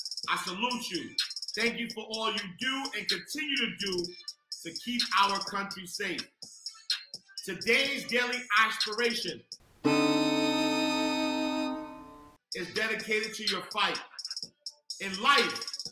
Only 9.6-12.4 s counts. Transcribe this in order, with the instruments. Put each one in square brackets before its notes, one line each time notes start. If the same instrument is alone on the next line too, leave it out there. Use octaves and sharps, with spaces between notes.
[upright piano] D3 [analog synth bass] C4 [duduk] D#4 [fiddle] A4 D#6